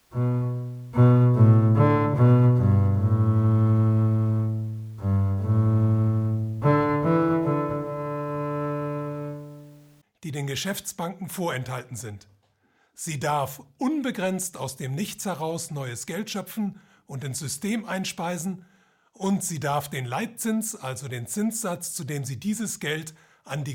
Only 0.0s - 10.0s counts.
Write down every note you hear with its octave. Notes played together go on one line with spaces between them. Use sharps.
B2
B2
A2
D3
B2
G2
A2
G2
A2
D3
E3
D3
D3